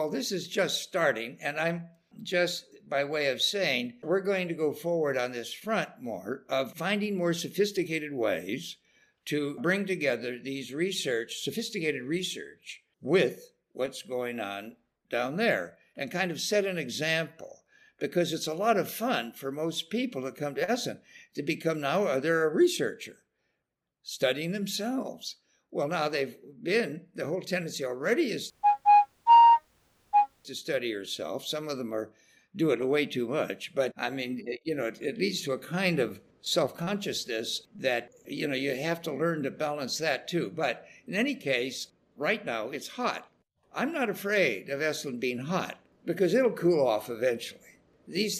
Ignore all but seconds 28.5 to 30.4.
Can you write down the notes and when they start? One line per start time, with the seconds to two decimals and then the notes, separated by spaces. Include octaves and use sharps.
28.64 G#5
28.86 G#5
29.28 A#5
30.14 G#5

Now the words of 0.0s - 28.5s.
all, this is just starting, and I'm just by way of saying we're going to go forward on this front more of finding more sophisticated ways to bring together these research, sophisticated research with what's going on down there and kind of set an example because it's a lot of fun for most people to come to Esalen to become now they're a researcher studying themselves. Well, now they've been, the whole tendency already is